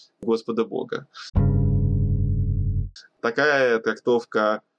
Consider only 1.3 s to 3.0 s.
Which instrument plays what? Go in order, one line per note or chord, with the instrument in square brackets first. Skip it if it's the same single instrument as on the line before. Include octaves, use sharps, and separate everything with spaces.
[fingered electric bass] F1 G2 A#2 C#3